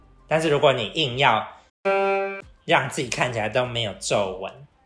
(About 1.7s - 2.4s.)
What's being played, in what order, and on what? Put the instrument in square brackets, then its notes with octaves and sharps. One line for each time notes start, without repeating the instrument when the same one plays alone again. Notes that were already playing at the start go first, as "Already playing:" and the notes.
[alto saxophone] G3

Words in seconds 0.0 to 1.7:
但是如果你硬要